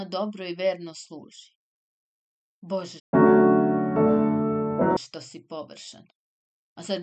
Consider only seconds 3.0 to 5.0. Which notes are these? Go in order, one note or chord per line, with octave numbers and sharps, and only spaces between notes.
D3 F#3 A3 C#4 F#4
D3 A3 D4 A4
F#3 B3 E4